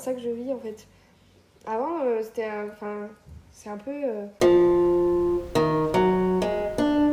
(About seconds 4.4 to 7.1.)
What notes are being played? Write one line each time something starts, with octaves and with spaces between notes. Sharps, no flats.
F3
D#3
F#3
G#3
D4